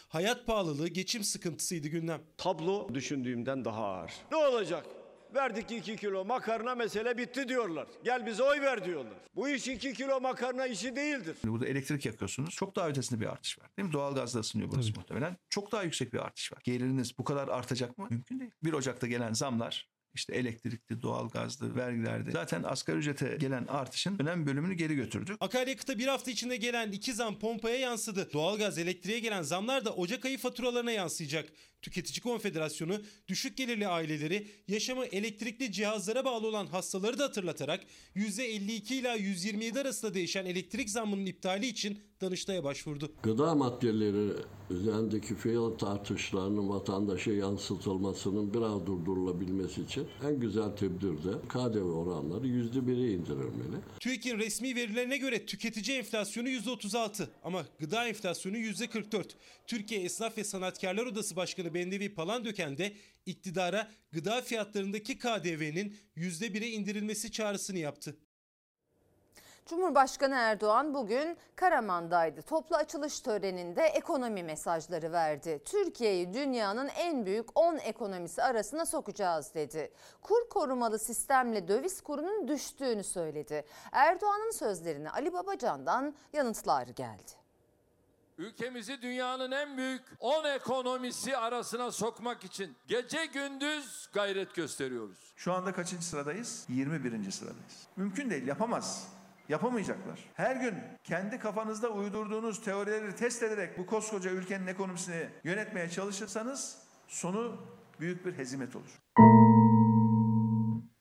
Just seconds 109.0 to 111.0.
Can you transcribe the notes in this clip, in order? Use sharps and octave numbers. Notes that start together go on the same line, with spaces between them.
A#2 A3 A#3 A#5 B5